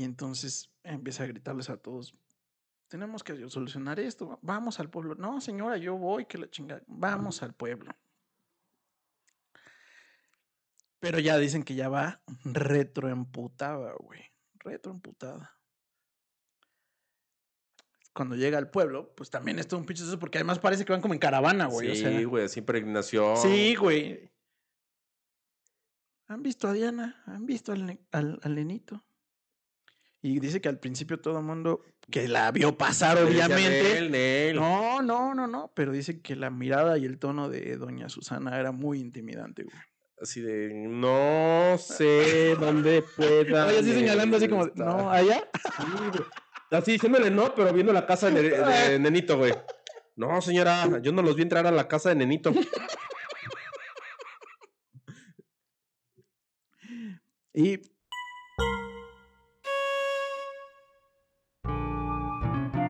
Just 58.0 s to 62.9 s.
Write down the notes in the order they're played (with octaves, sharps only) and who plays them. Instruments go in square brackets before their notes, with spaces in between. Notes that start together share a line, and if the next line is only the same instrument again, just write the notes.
[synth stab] B5
C2 A#4 B5 C6
[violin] C#5
[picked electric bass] A#1 D3 [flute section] D4 G#5 D6
[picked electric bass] C2 A#2 E3
C3 C#4
[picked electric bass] C3 F3 D4 [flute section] F5 A#5